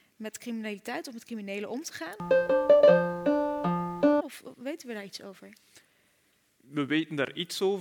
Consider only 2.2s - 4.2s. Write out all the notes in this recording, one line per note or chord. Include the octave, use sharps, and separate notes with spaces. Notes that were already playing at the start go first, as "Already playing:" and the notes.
Already playing: F3
C5
D4 C5
D5
D5
F3 C5
D4
F3
D4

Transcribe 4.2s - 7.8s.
Of weten we daar iets over? We weten daar iets over.